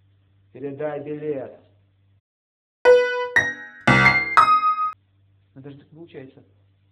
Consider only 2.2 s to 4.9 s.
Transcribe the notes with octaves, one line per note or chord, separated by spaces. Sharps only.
B4
A#6
C2
C7
D#6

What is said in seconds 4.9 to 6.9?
Но даже так получается.